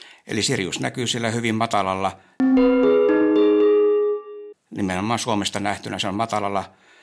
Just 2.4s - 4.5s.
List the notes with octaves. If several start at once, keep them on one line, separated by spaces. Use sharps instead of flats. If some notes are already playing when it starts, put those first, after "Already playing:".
Already playing: C4
B4
G#4
D#4
G#4
G#4